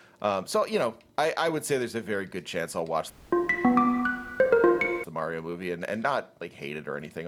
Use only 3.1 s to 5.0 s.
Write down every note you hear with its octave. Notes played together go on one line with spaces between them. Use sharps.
F4
B6
B3
D6
F#6
C5
A#4
F4
C#7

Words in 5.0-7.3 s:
the Mario movie and, and not like hate it or anything.